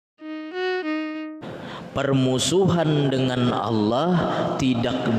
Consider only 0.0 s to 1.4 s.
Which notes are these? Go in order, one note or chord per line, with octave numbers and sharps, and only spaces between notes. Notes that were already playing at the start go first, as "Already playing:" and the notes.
D#4
F#4
D#4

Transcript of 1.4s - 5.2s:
permusuhan dengan Allah tidak